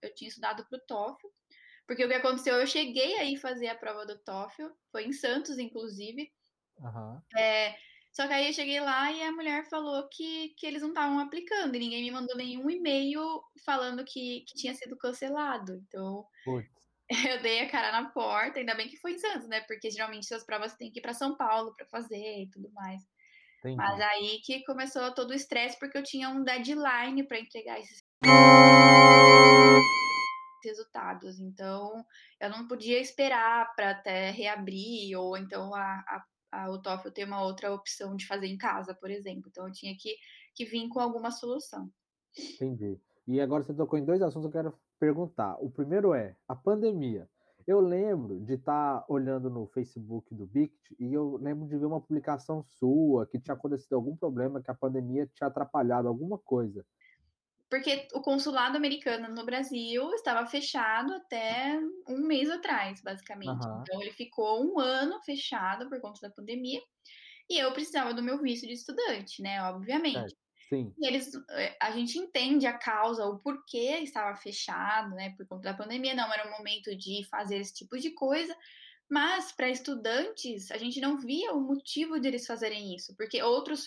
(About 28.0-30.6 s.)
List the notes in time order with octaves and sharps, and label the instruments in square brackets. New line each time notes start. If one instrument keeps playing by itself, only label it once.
[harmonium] C#3 C4 [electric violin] C6 C#7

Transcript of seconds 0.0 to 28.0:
Eu tinha estudado para o TOEFL, porque o que aconteceu, eu cheguei aí fazer a prova do TOEFL, foi em Santos, inclusive. Uhum. É, só que aí eu cheguei lá e a mulher falou que, que eles não estavam aplicando, e ninguém me mandou nenhum e-mail falando que, que tinha sido cancelado. Então. Putz. eu dei a cara na porta, ainda bem que foi em Santos, né? Porque geralmente essas provas tem que ir para São Paulo para fazer e tudo mais. Entendi. Mas aí que começou todo o estresse, porque eu tinha um deadline para entregar esses